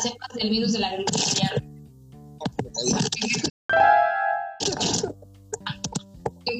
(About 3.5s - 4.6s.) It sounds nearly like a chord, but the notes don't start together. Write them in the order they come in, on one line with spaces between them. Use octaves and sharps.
G6 E5 G5 G#5 F5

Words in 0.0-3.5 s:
cepas del virus de la gripe aviar.